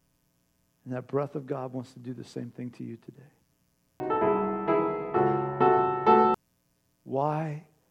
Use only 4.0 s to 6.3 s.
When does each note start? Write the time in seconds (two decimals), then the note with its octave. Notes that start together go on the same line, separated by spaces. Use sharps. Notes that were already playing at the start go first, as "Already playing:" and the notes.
Already playing: C3 D#4 F#4
4.10 A4
4.21 C2 E4 G#4
4.67 D#3 E4 G#4
5.14 C#2 F#4 A4
5.60 C3 F#4 A4
6.06 A3 F#4 A4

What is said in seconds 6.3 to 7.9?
Why